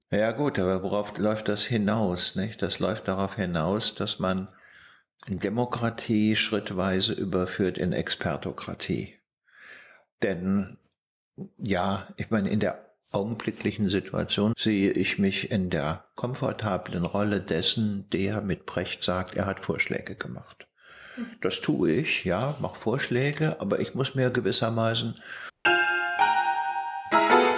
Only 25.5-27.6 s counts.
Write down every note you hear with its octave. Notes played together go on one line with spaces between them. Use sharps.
F4 G#5 G6 E7 F7
G5 G#5 A#5 F#6
G#3 E4 G#4 E5 A#5 F6
B3 F4 F#4 G#4 A4 B4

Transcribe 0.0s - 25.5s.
Ja gut, aber worauf läuft das hinaus? Nicht? Das läuft darauf hinaus, dass man Demokratie schrittweise überführt in Expertokratie. Denn ja, ich meine, in der augenblicklichen Situation sehe ich mich in der komfortablen Rolle dessen, der mit Brecht sagt, er hat Vorschläge gemacht. Das tue ich, ja, mache Vorschläge, aber ich muss mir gewissermaßen